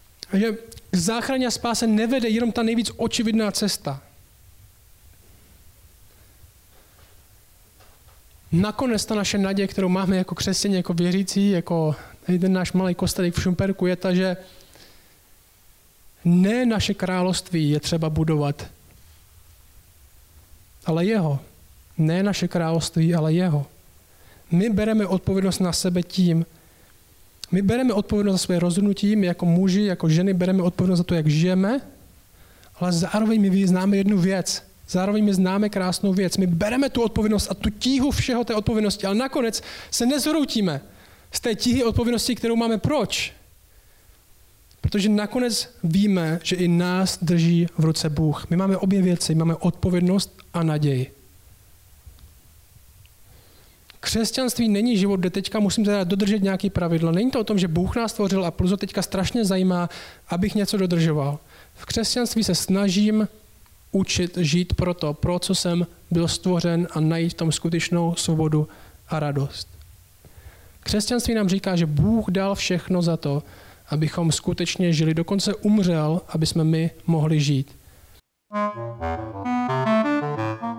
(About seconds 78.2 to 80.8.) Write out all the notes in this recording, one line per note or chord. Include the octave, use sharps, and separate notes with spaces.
G#3
A#2
E2
A2
G2
B3
C3
A3
D4
D3
A2
A#3